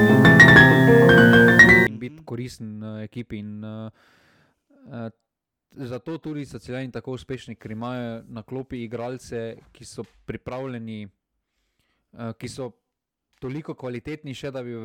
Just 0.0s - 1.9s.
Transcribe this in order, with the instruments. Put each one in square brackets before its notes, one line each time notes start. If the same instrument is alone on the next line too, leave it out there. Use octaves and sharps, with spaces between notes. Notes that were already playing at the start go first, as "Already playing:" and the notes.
Already playing: [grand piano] A2 G#3 A6
C3
E3 A6
C3 A#6
A6
C3 G#6
C3
A#3
F3
G6
A#2 F#6
A#3 G6
A#3 A6
A#6
F#3 B6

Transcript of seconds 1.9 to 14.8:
in mm -hmm. biti koristen uh, ekipi. In, uh, uh, zato tudi so celjani tako uspešni, ker imajo na klopi igralce, ki so pripravljeni, uh, ki so toliko kvalitetni, še da bi v